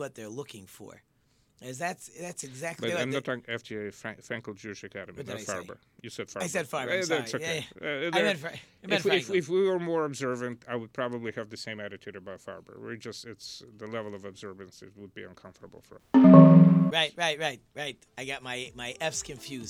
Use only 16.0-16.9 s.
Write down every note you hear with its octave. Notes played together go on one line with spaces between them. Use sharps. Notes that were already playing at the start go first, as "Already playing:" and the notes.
C4
F#3
E3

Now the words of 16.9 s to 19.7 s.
Right, right, right, right. I got my my F's confused.